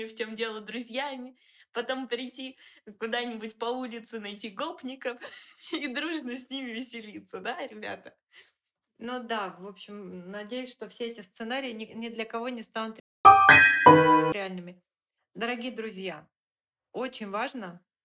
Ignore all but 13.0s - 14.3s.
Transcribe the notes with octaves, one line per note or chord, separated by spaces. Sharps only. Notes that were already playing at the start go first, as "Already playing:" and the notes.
G5 D6 D#6
G6 G#6 A#6 B6 D#7
D#3 B4 B5